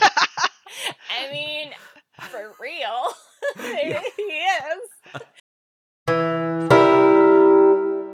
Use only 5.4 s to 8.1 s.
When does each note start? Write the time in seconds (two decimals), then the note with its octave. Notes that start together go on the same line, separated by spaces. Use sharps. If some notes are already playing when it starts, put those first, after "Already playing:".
6.08 E3
6.70 G3 E4 A#4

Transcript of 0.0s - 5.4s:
i mean for real Yeah. he is